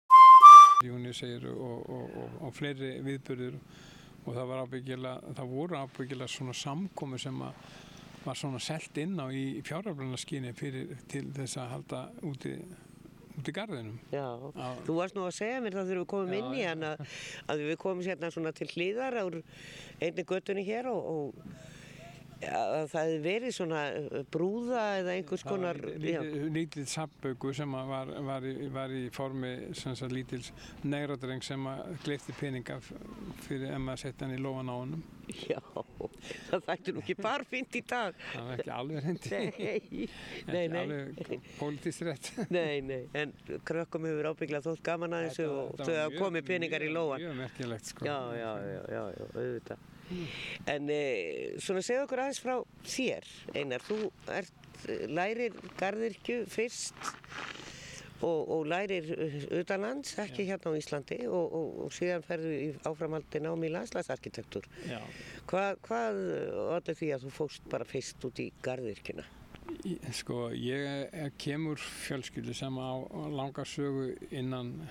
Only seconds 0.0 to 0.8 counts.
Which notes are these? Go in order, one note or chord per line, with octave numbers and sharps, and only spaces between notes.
C6
D6